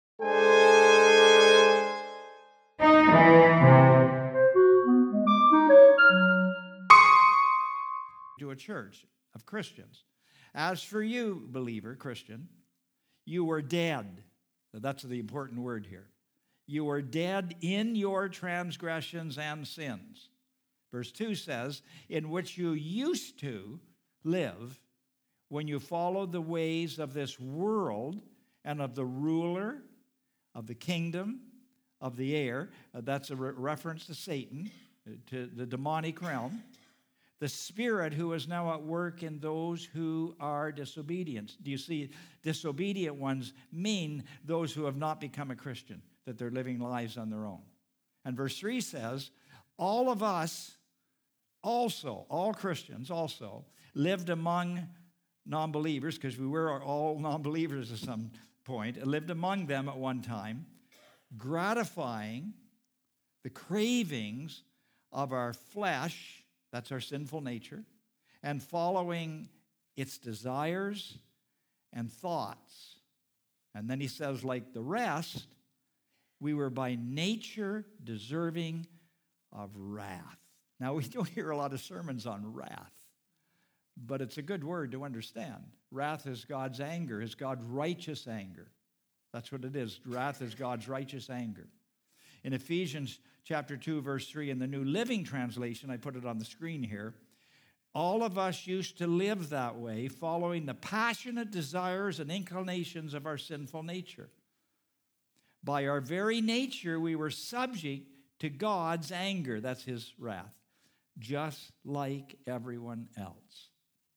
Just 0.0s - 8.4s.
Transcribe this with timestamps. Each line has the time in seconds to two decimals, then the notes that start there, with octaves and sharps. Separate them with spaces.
0.21 G#3 D4 A4 C5 G#5
2.81 D#4
3.12 E3
3.60 C3
4.34 C5
4.55 F#4
4.84 B3
5.11 G#3
5.27 D6
5.52 D#4
5.69 C#5
5.98 F6
6.11 F#3
6.90 C6 C#6 D#6 C#7